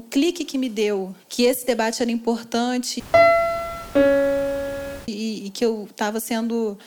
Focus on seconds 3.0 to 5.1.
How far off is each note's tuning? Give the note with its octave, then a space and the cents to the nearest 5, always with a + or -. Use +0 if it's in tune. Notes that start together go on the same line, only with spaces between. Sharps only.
E5 +35
C#4 +5